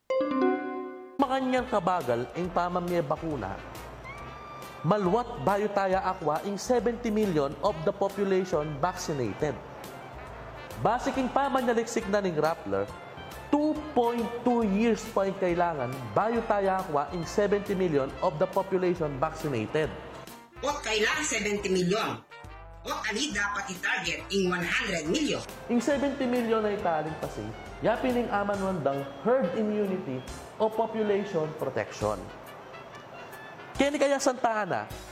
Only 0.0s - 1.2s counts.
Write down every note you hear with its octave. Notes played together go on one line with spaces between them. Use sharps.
C5
D4
C4
F#4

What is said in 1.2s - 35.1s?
makanyang kabagal ing pamamye bakuna, malwat bayo taya akwa ing 70 million of the population vaccinated. Basic ing pamanyaliksik na ning Rappler, 2.2 years pa yung kailangan bayo taya akwa ing 70 million of the population vaccinated. O kailangan 70 milyon. O ali dapat i-target ing 100 milyon. Ing 70 million na italing kasi, yapining aman wandang herd immunity o population protection. Kaya ni kaya Santa Ana,